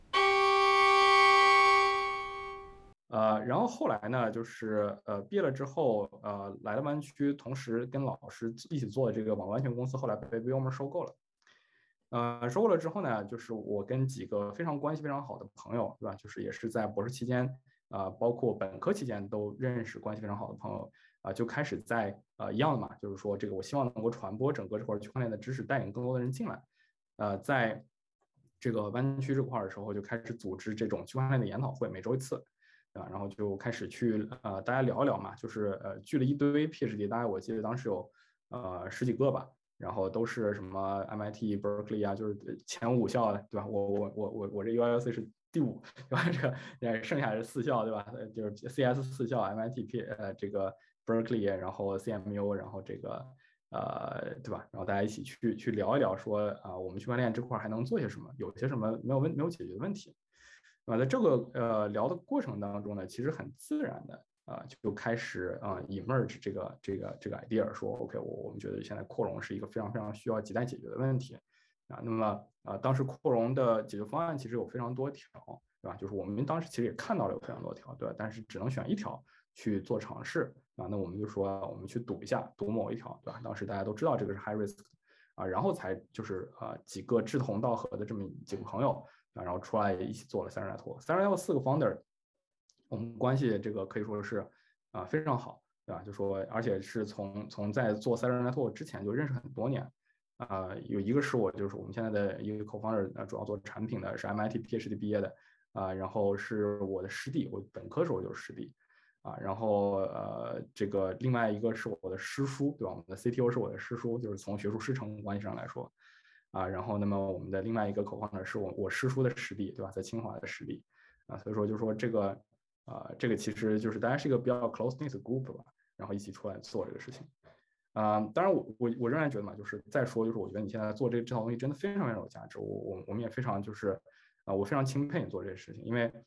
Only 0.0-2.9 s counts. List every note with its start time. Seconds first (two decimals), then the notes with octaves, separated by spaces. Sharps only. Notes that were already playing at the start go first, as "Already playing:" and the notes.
0.13 G4 C#6